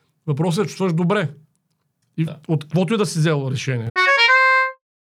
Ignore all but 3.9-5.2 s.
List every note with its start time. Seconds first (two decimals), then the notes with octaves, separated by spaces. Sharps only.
3.96 F#4
4.07 C#5
4.18 A#4
4.28 C5